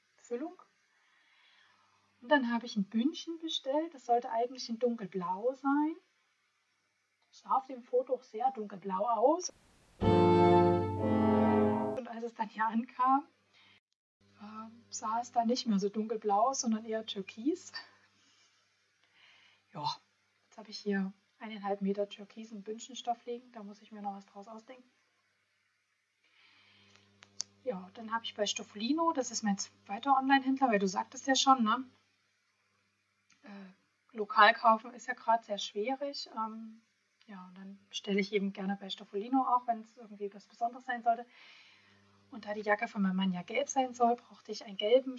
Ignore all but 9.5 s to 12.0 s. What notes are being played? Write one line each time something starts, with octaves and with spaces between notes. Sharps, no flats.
G2 A#2 F3 A4
G#2 C3 A3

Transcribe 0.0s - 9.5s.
Füllung. Und dann habe ich ein Bündchen bestellt. Das sollte eigentlich in dunkelblau sein. Das sah auf dem Foto auch sehr dunkelblau aus.